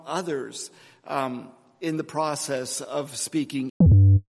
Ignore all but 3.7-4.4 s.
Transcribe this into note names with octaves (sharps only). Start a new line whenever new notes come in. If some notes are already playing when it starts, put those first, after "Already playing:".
E3
E2
G2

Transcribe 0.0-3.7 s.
others um, in the process of speaking